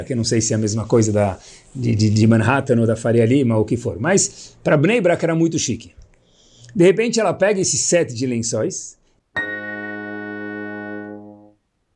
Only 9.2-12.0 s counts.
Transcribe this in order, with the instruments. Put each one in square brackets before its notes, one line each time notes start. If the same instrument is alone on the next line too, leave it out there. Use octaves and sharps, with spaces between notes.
[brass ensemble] G#2 [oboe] F#4 [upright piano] A#6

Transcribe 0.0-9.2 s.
que eu não sei se é a mesma coisa da, de, de, de Manhattan ou da Faria Lima ou o que for, mas para Bneibra era muito chique. De repente ela pega esse set de lençóis